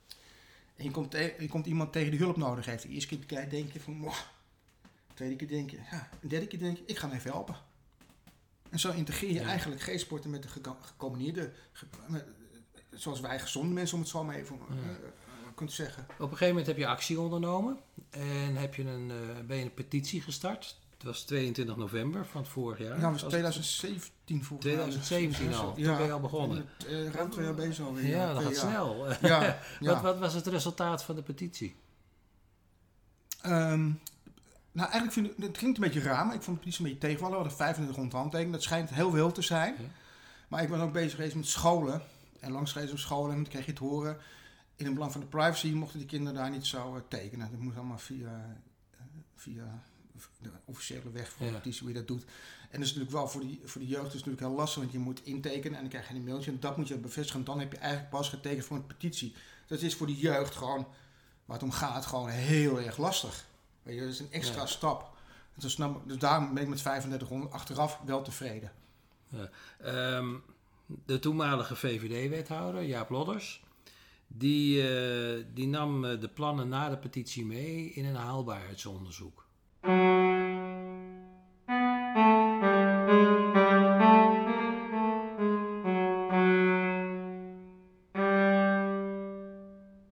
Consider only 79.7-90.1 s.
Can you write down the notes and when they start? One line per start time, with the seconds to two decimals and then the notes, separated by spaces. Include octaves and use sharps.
79.85 F#3
81.69 B3
82.15 A3
82.62 G3
83.08 G#3
83.54 G3
84.00 A3
84.46 A#3
84.92 A3
85.38 G#3
85.85 F#3
86.30 F#3
88.16 G3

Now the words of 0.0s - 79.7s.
En je komt, je komt iemand tegen die hulp nodig heeft. De eerste keer denk je van... Wow. De tweede keer denk je... Ja. De derde keer denk je... Ik ga hem even helpen. En zo integreer je eigenlijk G-sporten met de gecombineerde... zoals wij gezonde mensen, om het zo maar even ja. uh, kunt zeggen. Op een gegeven moment heb je actie ondernomen. En heb je een, uh, ben je een petitie gestart. Het was 22 november van het vorig jaar. Ja, was 2017 voor 2017 al, toen ben je al begonnen. Uh, ruim twee jaar bezig alweer. Ja, dat gaat snel. Ja, wat, wat, was het resultaat van de petitie? Um, nou, eigenlijk vind ik, het klinkt een beetje raar, maar ik vond de petitie een beetje tegenvallen. We hadden 2500 handtekeningen, dat schijnt heel veel te zijn. Ja. Maar ik ben ook bezig geweest met scholen. En langs geweest op scholen en dan kreeg je het horen. In het belang van de privacy mochten die kinderen daar niet zo uh, tekenen. Dat moest allemaal via, uh, via de officiële weg voor ja. hoe je dat doet. En dat is natuurlijk wel voor, die, voor de jeugd is natuurlijk heel lastig, want je moet intekenen en dan krijg je een mailtje en dat moet je bevestigen. En dan heb je eigenlijk pas getekend voor een petitie. Dat is voor de jeugd gewoon, waar het om gaat, gewoon heel erg lastig. Weet je, dat is een extra ja. stap. Dus, nou, dus daarom ben ik met 3500 achteraf wel tevreden. Ja. Um, de toenmalige VVD-wethouder, Jaap Lodders, die, uh, die nam de plannen na de petitie mee in een haalbaarheidsonderzoek.